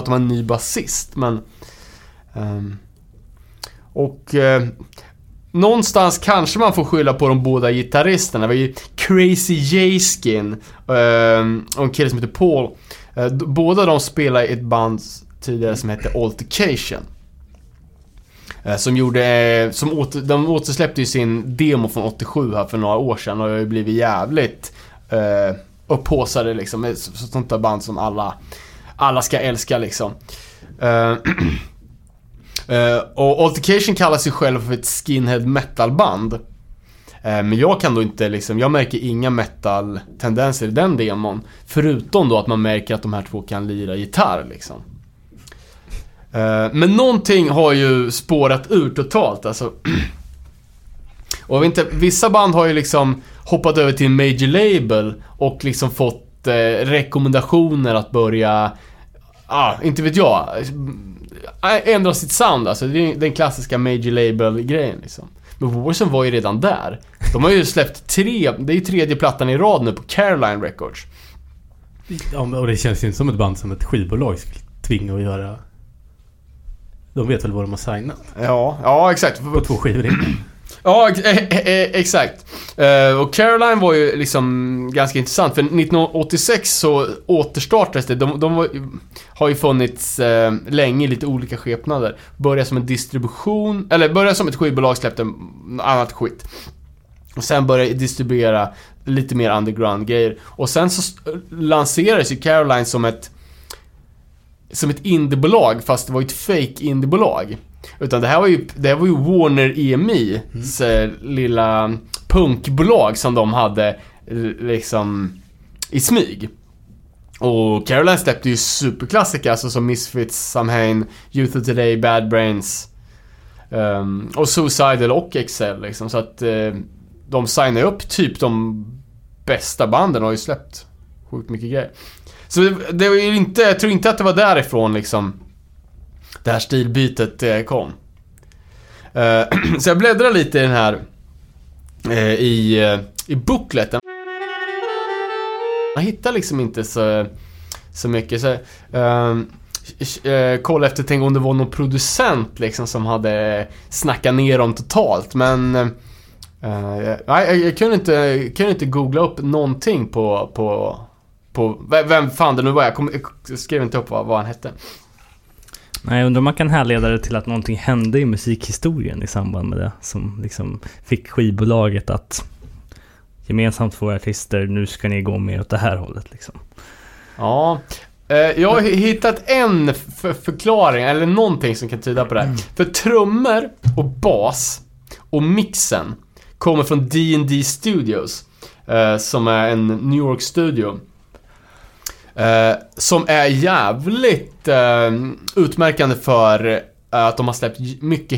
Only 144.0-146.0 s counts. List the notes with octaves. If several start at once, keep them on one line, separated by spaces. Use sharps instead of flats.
F#4
F#4
G4
F#4
F#4
G4
A#4
A4
G4
A4
A#4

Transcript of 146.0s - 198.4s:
Jag hittar liksom inte så, så mycket. Så, ehm, kolla efter tänk om det var någon producent liksom som hade snackat ner dem totalt. Men nej, jag, jag kunde inte, kunde inte googla upp någonting på, på, på vem- fan det nu var. Jag, kom, jag skrev inte upp vad, vad han hette. Nej, jag undrar om man kan härleda det till att någonting hände i musikhistorien i samband med det. Som liksom fick skivbolaget att gemensamt få artister, nu ska ni gå mer åt det här hållet liksom. Ja. Eh, jag har hittat en förklaring, eller någonting som kan tyda på det här. För trummor och bas och mixen kommer från D&D Studios. eh, som är en New York studio. Eh, som är jävligt eh, utmärkande för eh, att de har släppt mycket